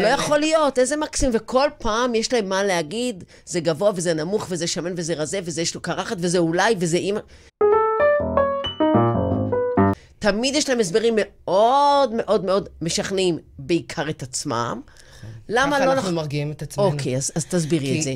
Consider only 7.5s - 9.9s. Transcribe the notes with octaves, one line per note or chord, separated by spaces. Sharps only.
G#4
A4
D5
E1
C#5
F#7
D#4
A#2
F#1
G#1
B4
G2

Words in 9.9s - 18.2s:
תמיד יש להם הסברים מאוד מאוד מאוד משכנעים, בעיקר את עצמם. למה ככה לא... אנחנו נכ- מרגיעים את עצמנו. אוקיי, אז, אז תסבירי כי, את זה.